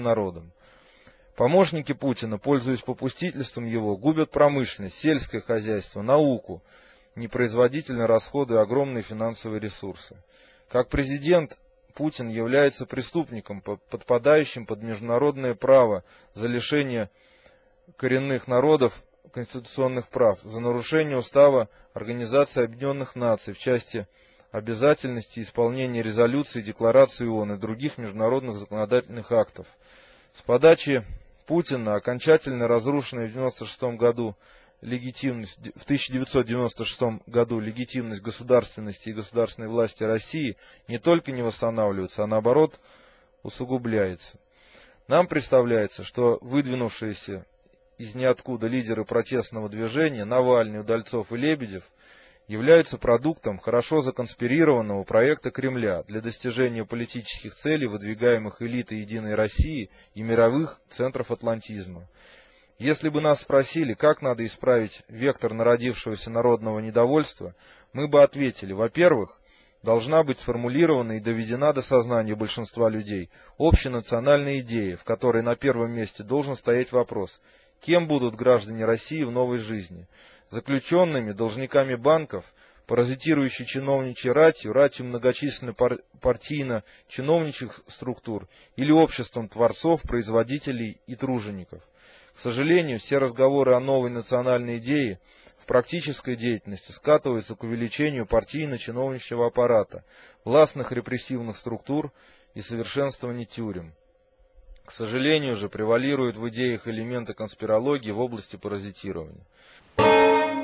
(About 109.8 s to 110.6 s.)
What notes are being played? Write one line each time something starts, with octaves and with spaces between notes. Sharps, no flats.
C#4 D#4 A4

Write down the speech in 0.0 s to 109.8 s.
народам. Помощники Путина, пользуясь попустительством его, губят промышленность, сельское хозяйство, науку, непроизводительно расходуя огромные финансовые ресурсы. Как президент Путин является преступником, подпадающим под международное право за лишение коренных народов конституционных прав, за нарушение устава Организации Объединенных Наций в части обязательности исполнения резолюций, декларации ООН и других международных законодательных актов. С подачи Путина, окончательно разрушенная в 1996 году легитимность, в 1996 году легитимность государственности и государственной власти России не только не восстанавливается, а наоборот усугубляется. Нам представляется, что выдвинувшиеся из ниоткуда лидеры протестного движения Навальный, Удальцов и Лебедев являются продуктом хорошо законспирированного проекта Кремля для достижения политических целей, выдвигаемых элитой Единой России и мировых центров атлантизма. Если бы нас спросили, как надо исправить вектор народившегося народного недовольства, мы бы ответили, во-первых, должна быть сформулирована и доведена до сознания большинства людей общенациональная идея, в которой на первом месте должен стоять вопрос, кем будут граждане России в новой жизни– заключенными, должниками банков, паразитирующей чиновничьей ратью, ратью многочисленных пар партийно-чиновничьих структур или обществом творцов, производителей и тружеников. К сожалению, все разговоры о новой национальной идее в практической деятельности скатываются к увеличению партийно-чиновничьего аппарата, властных репрессивных структур и совершенствованию тюрем. К сожалению же, превалируют в идеях элементы конспирологии в области паразитирования.